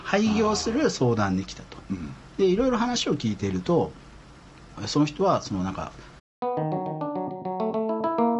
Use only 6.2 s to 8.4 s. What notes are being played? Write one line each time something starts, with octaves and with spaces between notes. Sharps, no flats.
B3
D#3
F#3
D#3
D4
F#3
F#3
F#3
A3
A3
E4
E4
A#3